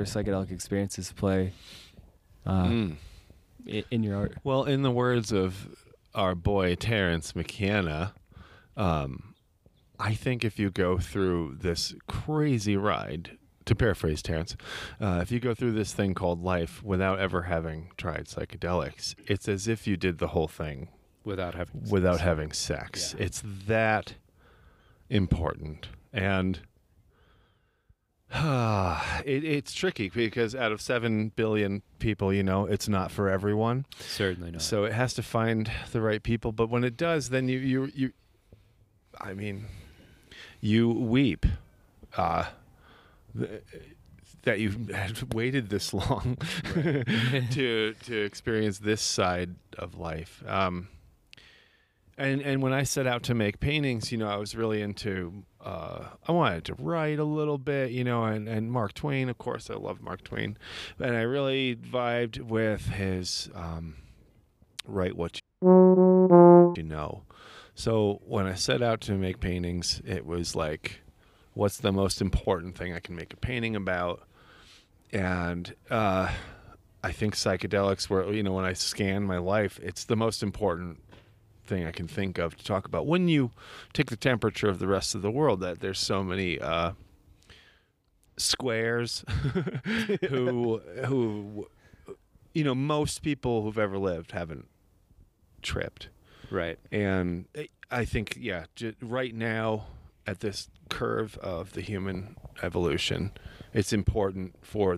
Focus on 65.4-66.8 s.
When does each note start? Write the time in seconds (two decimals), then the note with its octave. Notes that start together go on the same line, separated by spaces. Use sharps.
65.64 F#3
65.97 F#3
66.30 F3